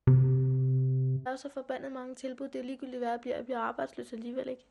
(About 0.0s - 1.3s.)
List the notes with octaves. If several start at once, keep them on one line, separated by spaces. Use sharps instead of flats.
C3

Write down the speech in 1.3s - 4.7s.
er jo så forbandet mange tilbud. Det er ligegyldigt, hvad jeg bliver, jeg bliver arbejdsløs alligevel, ikke?